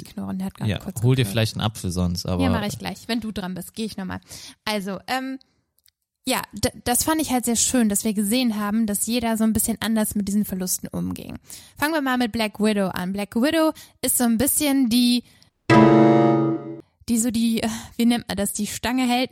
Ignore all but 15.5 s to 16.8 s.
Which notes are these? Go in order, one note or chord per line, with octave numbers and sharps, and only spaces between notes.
A#2 C#3 A3 E4